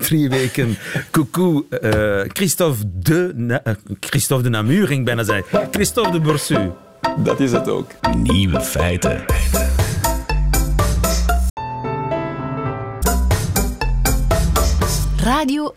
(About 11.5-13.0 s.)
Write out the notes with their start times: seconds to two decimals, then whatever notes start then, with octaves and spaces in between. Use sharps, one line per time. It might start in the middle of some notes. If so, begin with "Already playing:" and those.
11.57 E1 A5
11.84 D2 C3 G3 A4 A5
12.11 E1 E4 E5
12.38 D2 C3 G3
12.57 A4
12.65 A1 G4